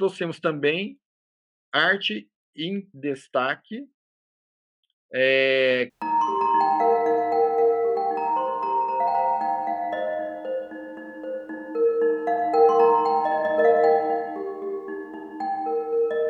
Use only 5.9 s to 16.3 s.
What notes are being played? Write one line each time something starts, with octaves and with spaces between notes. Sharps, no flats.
D#4 A#5
C6
G4
A#5
D#4
G5
A#4 F5
D#4 F5
A#4 G5
A#4 F5
G4
G5
D#4
A#5
C5 C6
G4 A#5
C5 A#5
F5
G5
C5 A#5
D#4 G5
D#4 F5
C5 D#5
D#4
C5
D#4
D#4
C5
D#4
A#4
D#4
D#4 F5
A#4 G5
C6
D#4 A#5
D#4 G5
D#5
D#4
D#5
A#4 D#5
F5
D#4 G5
D#4
G4
G4
D#4
D#4
D#4 G5
A#4
A#4
D#5